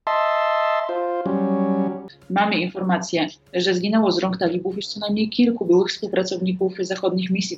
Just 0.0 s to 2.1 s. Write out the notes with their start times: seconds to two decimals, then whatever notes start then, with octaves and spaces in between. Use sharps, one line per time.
0.07 D#5 E5 A5 C6
0.89 F4 C5
1.26 F#3 G3 C#4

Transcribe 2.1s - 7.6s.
Mamy informację, że zginęło z rąk talibów już co najmniej kilku byłych współpracowników zachodnich misji